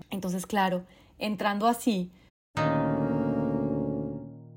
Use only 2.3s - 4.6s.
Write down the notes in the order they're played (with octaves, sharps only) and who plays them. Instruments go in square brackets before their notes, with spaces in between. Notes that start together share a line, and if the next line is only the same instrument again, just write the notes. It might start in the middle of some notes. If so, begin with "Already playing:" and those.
[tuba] D2 [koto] A#2 D#3 D#4 [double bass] A#3 [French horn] C#4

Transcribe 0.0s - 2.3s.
Entonces, claro, entrando así,